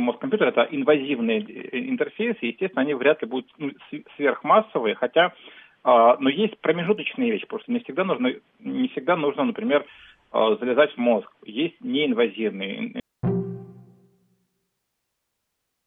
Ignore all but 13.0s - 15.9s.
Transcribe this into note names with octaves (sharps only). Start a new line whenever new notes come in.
B2 F3 F#3 G4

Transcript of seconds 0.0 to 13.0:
мозг-компьютер, это инвазивные интерфейсы, естественно, они вряд ли будут ну, сверхмассовые, хотя, э, но есть промежуточные вещи, просто не всегда нужно, не всегда нужно, например, э, залезать в мозг. Есть неинвазивные